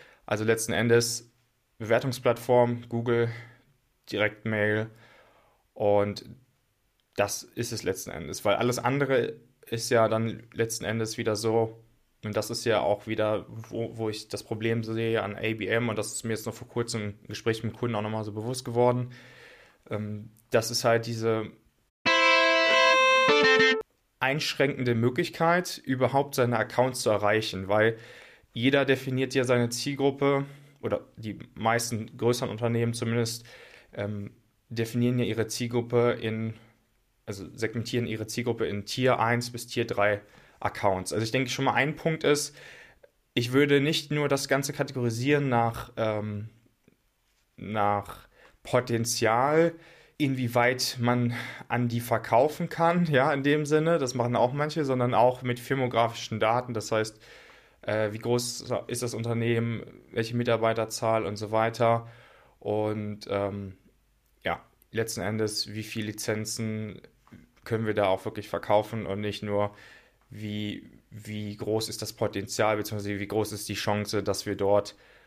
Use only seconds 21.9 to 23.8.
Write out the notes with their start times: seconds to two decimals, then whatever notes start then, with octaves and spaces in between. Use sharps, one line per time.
22.07 E4 C5
22.68 C5
23.29 D4 A4
23.44 C4
23.60 C4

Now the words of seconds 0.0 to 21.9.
Also letzten Endes Bewertungsplattform, Google, Direktmail und das ist es letzten Endes, weil alles andere ist ja dann letzten Endes wieder so, und das ist ja auch wieder, wo, wo ich das Problem sehe an ABM, und das ist mir jetzt noch vor kurzem im Gespräch mit dem Kunden auch nochmal so bewusst geworden. Ähm, das ist halt diese